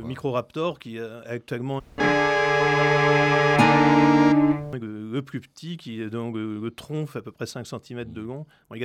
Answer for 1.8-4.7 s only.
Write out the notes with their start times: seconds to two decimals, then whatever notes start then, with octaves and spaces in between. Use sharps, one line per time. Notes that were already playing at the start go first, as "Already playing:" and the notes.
2.00 D3 G#4
3.59 A#3 D4 D#4 G#5